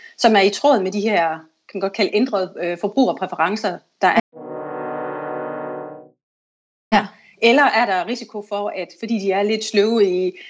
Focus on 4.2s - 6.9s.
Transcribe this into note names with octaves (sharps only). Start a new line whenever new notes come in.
B2 D3 D#3 F#3 B3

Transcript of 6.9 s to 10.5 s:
Ja. Eller er der risiko for, at fordi de er lidt sløve i,